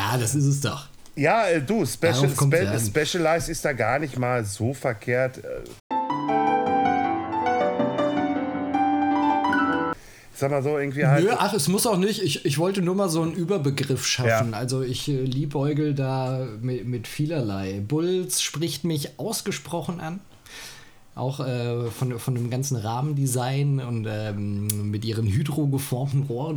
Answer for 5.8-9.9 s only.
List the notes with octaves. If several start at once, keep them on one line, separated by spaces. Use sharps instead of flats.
C4 A5
D3 B5
A3 G5
B3 G5
F#2 G5
F#2 F#5
A2 G5
A2
A5
B3 F#5
F#3 D5
C3 D5
D4 D5
F#2 F#5
C4
F#2
D4 G5
D4
G5
D4 B5
A5
D4 G5
B5
F#2 F#6
E6
E3
F#6